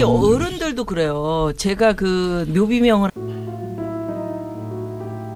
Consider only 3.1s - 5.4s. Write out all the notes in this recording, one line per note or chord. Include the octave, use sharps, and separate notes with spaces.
A2 F#4
F4
F#3
E4
F#3 D#4
A2
F#4
A2 G4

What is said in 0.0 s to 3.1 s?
어른들도 그래요. 제가 그 묘비명을